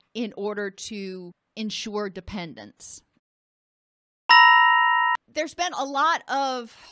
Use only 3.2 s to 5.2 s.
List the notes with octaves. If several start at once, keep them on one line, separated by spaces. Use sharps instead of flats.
A#5 B5 E6 A#6 F7